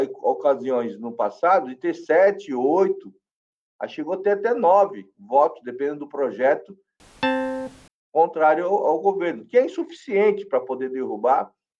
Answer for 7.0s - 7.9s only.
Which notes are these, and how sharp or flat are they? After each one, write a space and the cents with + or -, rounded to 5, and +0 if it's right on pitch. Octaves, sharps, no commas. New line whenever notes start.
C4 +0 A5 +0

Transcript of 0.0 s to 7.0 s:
ocasiões no passado de ter sete, oito, chegou a ter até nove votos, dependendo do projeto,